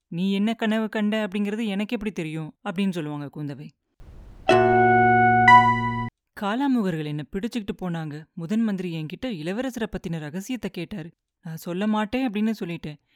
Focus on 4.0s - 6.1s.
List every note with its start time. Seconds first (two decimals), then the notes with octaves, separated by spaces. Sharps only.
4.49 A#2 F#4 E5 F#5
5.48 B5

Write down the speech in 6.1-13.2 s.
காலாமுகர்கள் என்ன பிடிச்சிக்கிட்டு போனாங்க. முதன் மந்திரி என்கிட்ட இளவரசரை பத்தின ரகசியத்தை கேட்டாரு. நான் சொல்ல மாட்டேன் அப்படின்னு சொல்லிட்டேன்.